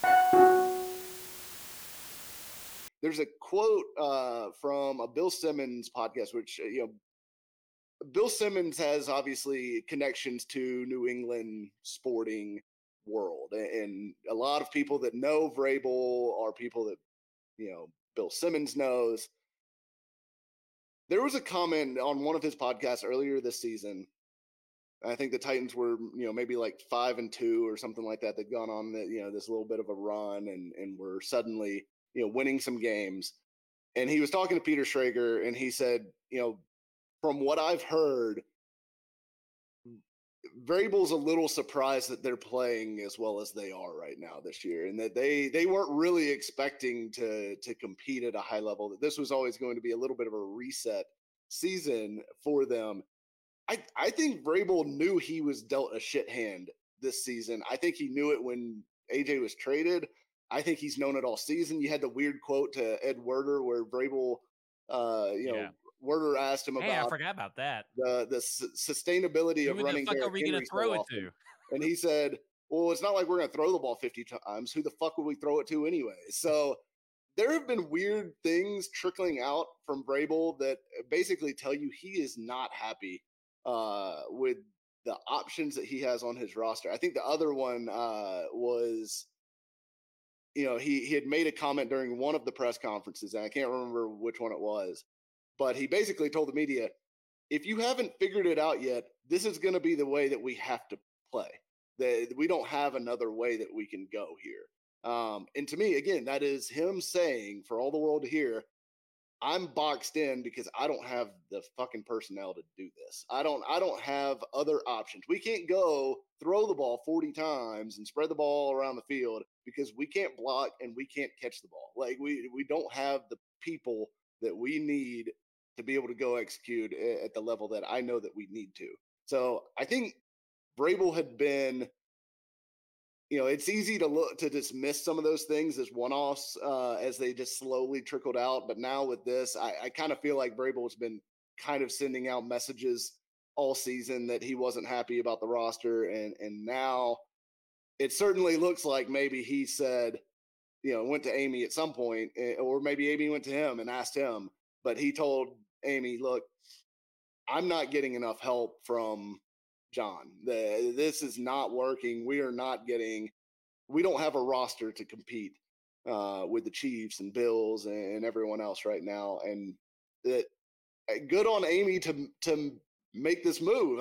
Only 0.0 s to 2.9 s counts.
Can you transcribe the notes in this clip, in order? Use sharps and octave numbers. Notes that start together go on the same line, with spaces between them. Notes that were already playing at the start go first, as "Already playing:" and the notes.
F#5
F#4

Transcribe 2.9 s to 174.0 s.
There's a quote uh, from a Bill Simmons podcast, which uh, you know, Bill Simmons has obviously connections to New England sporting world, and a lot of people that know Vrabel are people that you know Bill Simmons knows. There was a comment on one of his podcasts earlier this season I think the Titans were, you know, maybe like five and two or something like that. They'd gone on, the, you know, this little bit of a run and and were suddenly, you know, winning some games. And he was talking to Peter Schrager, and he said, you know, from what I've heard, Vrabel's a little surprised that they're playing as well as they are right now this year, and that they they weren't really expecting to to compete at a high level. That this was always going to be a little bit of a reset season for them I, I think Vrabel knew he was dealt a shit hand this season. I think he knew it when AJ was traded. I think he's known it all season. You had the weird quote to Ed Werder where Vrabel, uh, you know, yeah. Werder asked him hey, about. I forgot about that. The the sustainability Who of running. Who the fuck are we going to throw it to? And he said, "Well, it's not like we're going to throw the ball fifty times. Who the fuck would we throw it to anyway?" So there have been weird things trickling out from Vrabel that basically tell you he is not happy uh, with the options that he has on his roster. I think the other one uh, was, you know, he he had made a comment during one of the press conferences, and I can't remember which one it was, but he basically told the media, if you haven't figured it out yet, this is going to be the way that we have to play. That we don't have another way that we can go here. Um, and to me, again, that is him saying for all the world to hear, I'm boxed in because I don't have the fucking personnel to do this. I don't I don't have other options. We can't go throw the ball 40 times and spread the ball around the field because we can't block and we can't catch the ball. Like we we don't have the people that we need to be able to go execute at the level that I know that we need to. So I think Vrabel had been, you know, it's easy to look to dismiss some of those things as one-offs uh, as they just slowly trickled out. But now with this, I, I kind of feel like Vrabel has been kind of sending out messages all season that he wasn't happy about the roster, and and now it certainly looks like maybe he said, you know, went to Amy at some point, eh, or maybe Amy went to him and asked him, but he told Amy, look, I'm not getting enough help from John. The, this is not working. We are not getting, we don't have a roster to compete uh, with the Chiefs and Bills and everyone else right now. And it, eh, good on Amy to to make this move.